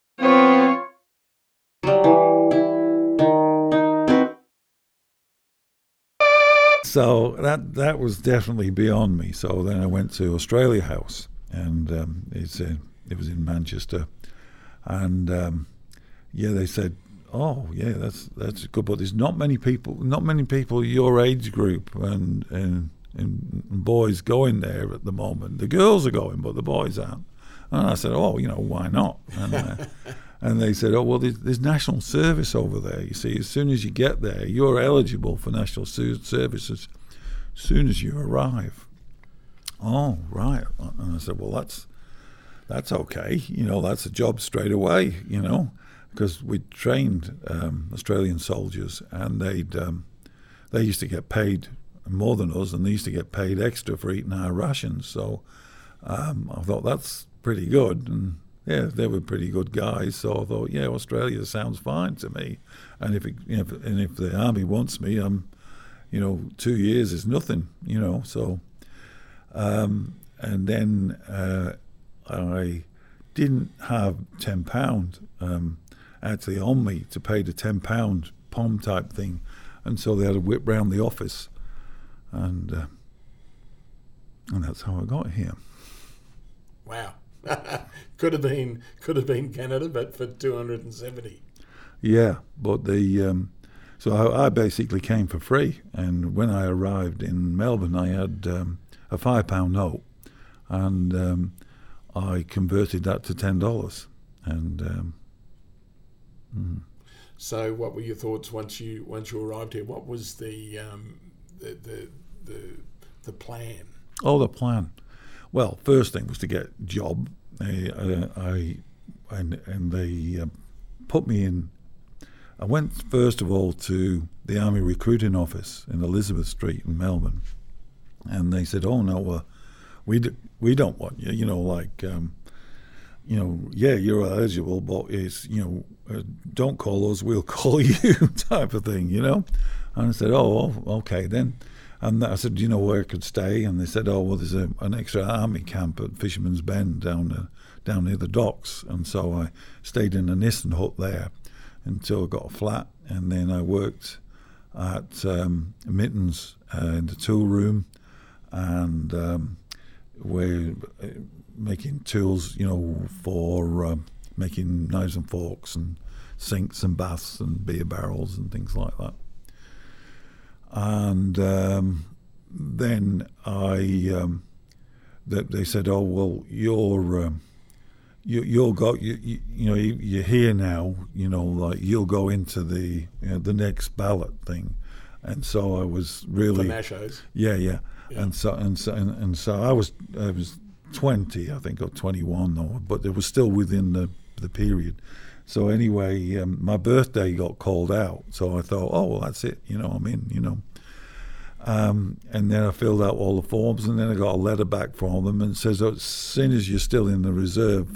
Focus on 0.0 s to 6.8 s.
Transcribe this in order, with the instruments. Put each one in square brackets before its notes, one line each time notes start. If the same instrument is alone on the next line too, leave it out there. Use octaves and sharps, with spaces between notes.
[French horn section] F3 B3 C4 [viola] F4 C#5
[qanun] F#3 G3
E3
E4
D#3
D#4
C4 F#4 B4
[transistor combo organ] D5